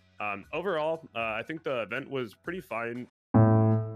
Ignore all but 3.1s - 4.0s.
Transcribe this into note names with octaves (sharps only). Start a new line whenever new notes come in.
A2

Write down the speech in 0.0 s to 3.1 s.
Um, overall, uh, I think the event was pretty fine.